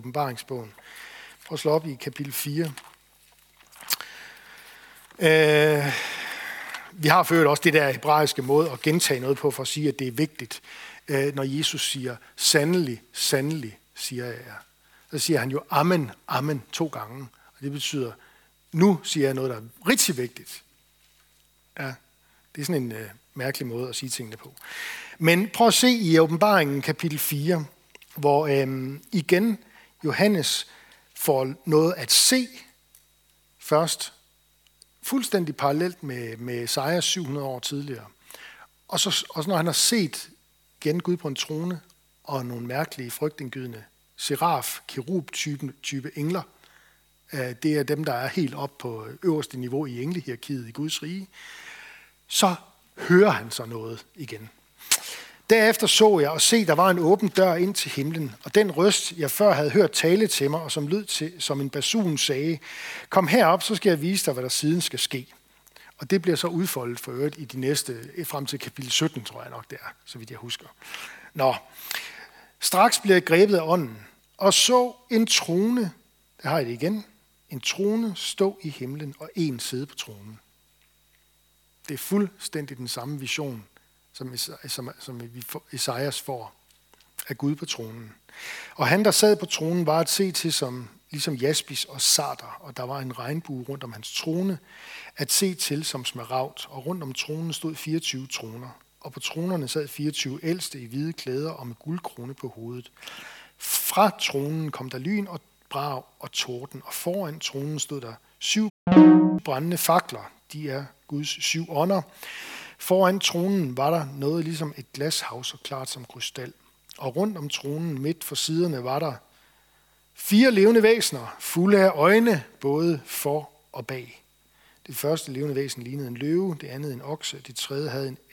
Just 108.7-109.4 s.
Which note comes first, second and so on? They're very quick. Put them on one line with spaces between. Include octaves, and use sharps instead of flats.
F3 F#3 D#4